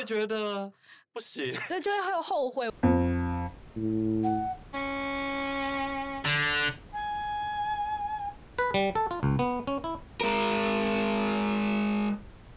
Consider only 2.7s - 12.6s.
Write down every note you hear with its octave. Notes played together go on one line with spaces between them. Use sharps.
F2
A2
F#5
C#4
D3
G#5
B4
G3
A4
F4
C#2
B3
C#4
E4
G#3 A#4